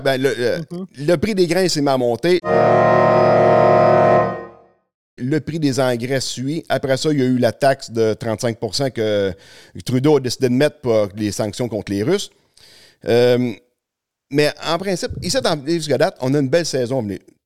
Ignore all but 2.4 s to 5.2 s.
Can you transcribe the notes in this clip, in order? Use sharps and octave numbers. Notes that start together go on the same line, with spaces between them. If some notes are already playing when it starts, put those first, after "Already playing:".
D2 A#2 D#3 F#3 F4 D#5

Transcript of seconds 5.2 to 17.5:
Le prix des engrais suit. Après ça, il y a eu la taxe de 35% que Trudeau a décidé de mettre pour les sanctions contre les Russes. Euh, mais en principe, ici, dans jusqu'à date, on a une belle saison à venir.